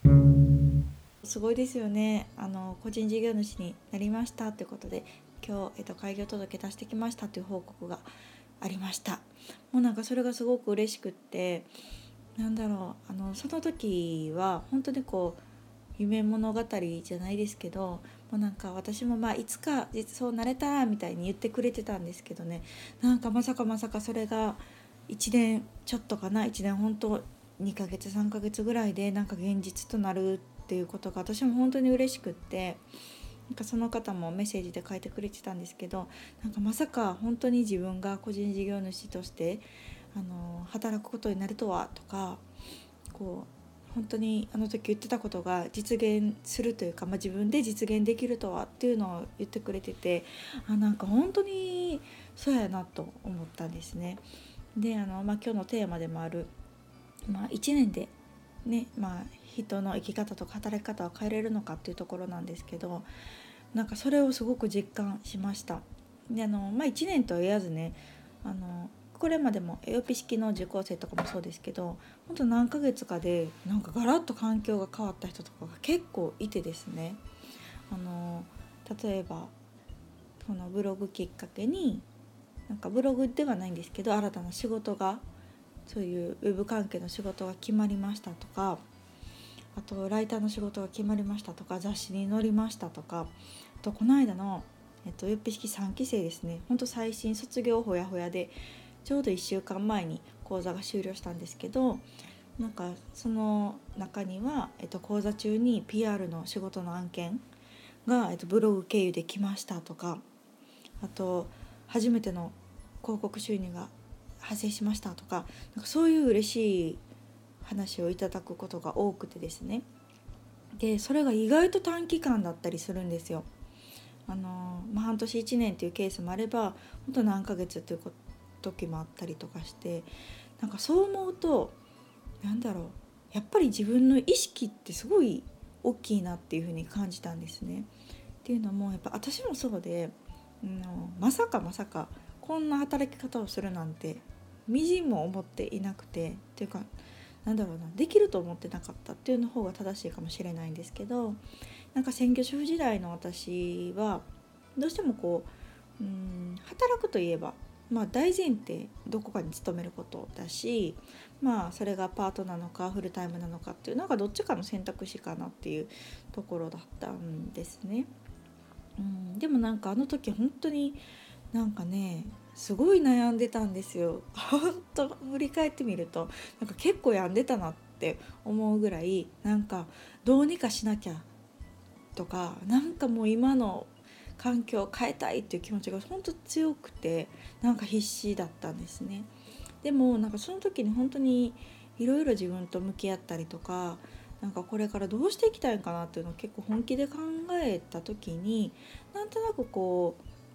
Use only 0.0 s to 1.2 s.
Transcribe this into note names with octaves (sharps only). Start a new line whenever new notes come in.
D2 C#3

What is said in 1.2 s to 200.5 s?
すごいですよね。あの個人事業主になりましたということで今日、えっと、開業届出してきましたという報告がありました。もうなんかそれがすごく嬉しくってなんだろう。あのその時は本当にこう夢物語じゃないですけどもうなんか私もまあいつか実そうなれたらみたいに言ってくれてたんですけどね。なんかまさかまさかそれが 1年ちょっとかな1年本当 2ヶ月3ヶ月ぐらいでなんか現実となるっていうことが私も本当に嬉しくって なんかその方もメッセージで書いてくれてたんですけどなんかまさか本当に自分が個人事業主としてあの働くことになるとはとかこう本当にあの時言ってたことが実現するというか、まあ、自分で実現できるとはっていうのを言ってくれててあなんか本当にそうやなと思ったんですね。であの、まあ、今日のテーマでもある、まあ、1年で ね、まあ、人の生き方とか働き方を変えれるのかっていうところなんですけどなんかそれをすごく実感しました。であのまあ、1年とは言わずね あのこれまでもエオピ式の受講生とかもそうですけど本当何ヶ月かでなんかガラッと環境が変わった人とかが結構いてですね。あの例えばこのブログきっかけになんかブログではないんですけど新たな仕事がそういうウェブ関係の仕事が決まりましたとかあとライターの仕事が決まりましたとか雑誌に載りましたとかあとこの間の、えっと、よっぴ式3期生ですね。ほんと最新卒業ほやほやで ちょうど1週間前に講座が終了したんですけど なんかその中には、えっと、講座中に PR の仕事の案件 が、えっと、ブログ経由で来ましたとかあと初めての広告収入が発生しましたとかなんかそういう嬉しい話をいただくことが多くてですねでそれが意外と短期間だったりするんですよ。あのまあ、半年1年っていうケースもあれば 本当何ヶ月っていう時もあったりとかしてなんかそう思うとなんだろうやっぱり自分の意識ってすごい大きいなっていうふうに感じたんですね。っていうのもやっぱ私もそうで、うん、まさかまさかこんな働き方をするなんてみじんも思っていなくてっていうかなんだろうなできると思ってなかったっていうの方が正しいかもしれないんですけどなんか専業主婦時代の私はどうしてもこううん働くといえばまあ、大前提どこかに勤めることだしまあそれがパートなのかフルタイムなのかっていうなんかどっちかの選択肢かなっていうところだったんですね。うん、でもなんかあの時本当になんかねすごい悩んでたんですよ。本当振り返ってみるとなんか結構病んでたなって思うぐらいなんかどうにかしなきゃとかなんかもう今の環境を変えたいっていう気持ちが本当強くてなんか必死だったんですね。でもなんかその時に本当にいろいろ自分と向き合ったりとかなんかこれからどうしていきたいかなっていうのを結構本気で考えた時になんとなくこ